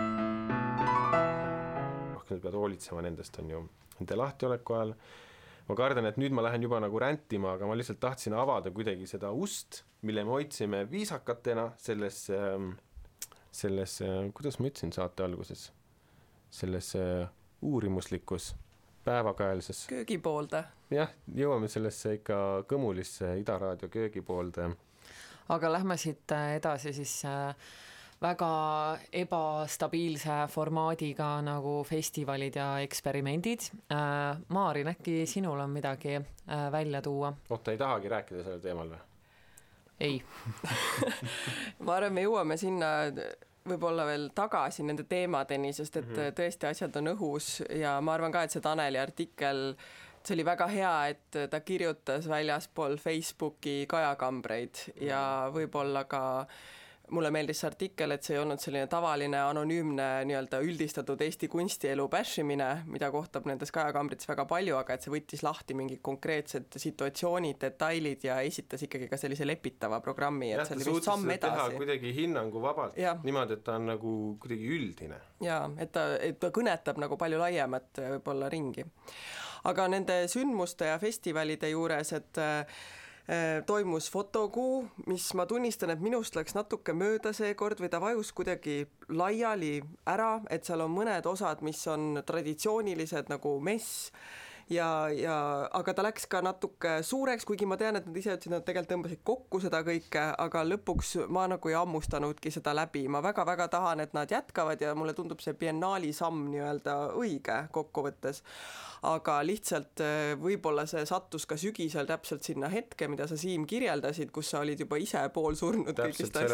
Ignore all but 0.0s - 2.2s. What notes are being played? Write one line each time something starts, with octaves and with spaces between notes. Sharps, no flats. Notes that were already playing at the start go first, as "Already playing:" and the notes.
Already playing: A2 E5 E6
A2
B2
B2 A5
B5
C#6
D6
E3 E5 E6
E3
C#3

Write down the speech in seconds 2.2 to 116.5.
rohkem sa pead hoolitsema nendest, on ju, nende lahtioleku ajal. ma kardan, et nüüd ma lähen juba nagu rändima, aga ma lihtsalt tahtsin avada kuidagi seda ust, mille me hoidsime viisakatena selles, ähm, selles, äh, kuidas ma ütlesin saate alguses, selles äh, uurimuslikus päevakajalses. köögipoolde. jah, jõuame sellesse ikka kõmulisse Ida Raadio köögipoolde. aga lähme siit äh, edasi siis äh, väga ebastabiilse formaadiga nagu festivalid ja eksperimendid. Äh, Maarin, äkki sinul on midagi äh, välja tuua? oota, ei tahagi rääkida sellel teemal või? ei ma arvan, me jõuame sinna võib-olla veel tagasi nende teemadeni, sest et mm -hmm. tõesti asjad on õhus ja ma arvan ka, et see Taneli artikkel see oli väga hea, et ta kirjutas väljaspool Facebooki kajakambreid ja võib-olla ka äh, mulle meeldis see artikkel, et see ei olnud selline tavaline anonüümne nii-öelda üldistatud Eesti kunstielu bäšimine, mida kohtab nendes kajakambrites väga palju, aga et see võttis lahti mingid konkreetsed situatsioonid, detailid ja esitas ikkagi ka sellise lepitava programmi, et see oli vist samm edasi. kuidagi hinnanguvabalt, niimoodi, et ta on nagu kuidagi üldine. jaa, et ta, et ta kõnetab nagu palju laiemat võib-olla ringi. aga nende sündmuste ja festivalide juures, et Äh, toimus fotokuu, mis ma tunnistan, et minust läks natuke mööda seekord või ta vajus kuidagi laiali ära, et seal on mõned osad, mis on traditsioonilised nagu mess ja, ja aga ta läks ka natuke suureks, kuigi ma tean, et nad ise ütlesid, nad tegelikult tõmbasid kokku seda kõike, aga lõpuks ma nagu ei hammustanudki seda läbi, ma väga-väga tahan, et nad jätkavad ja mulle tundub see biennaali samm nii-öelda õige kokkuvõttes. aga lihtsalt eh, võib-olla see sattus ka sügisel täpselt sinna hetke, mida sa, Siim, kirjeldasid, kus sa olid juba ise poolsurnud kõigist asjadest.